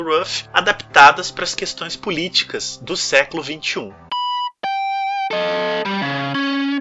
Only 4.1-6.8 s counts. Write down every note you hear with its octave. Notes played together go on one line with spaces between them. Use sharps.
B5
G5
A4 D#5
G3
C#3
C#4